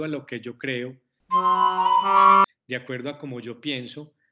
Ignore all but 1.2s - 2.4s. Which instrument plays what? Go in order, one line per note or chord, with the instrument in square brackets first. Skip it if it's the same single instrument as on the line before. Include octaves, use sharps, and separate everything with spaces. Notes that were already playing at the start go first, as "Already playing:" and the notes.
[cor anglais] F#3 [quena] C6
[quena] C6
B5
A#5
B5
[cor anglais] G3
[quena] C#6
D6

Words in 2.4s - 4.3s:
de acuerdo a cómo yo pienso,